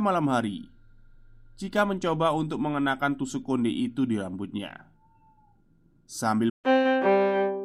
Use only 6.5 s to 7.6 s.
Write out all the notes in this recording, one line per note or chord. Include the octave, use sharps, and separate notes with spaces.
C4
G3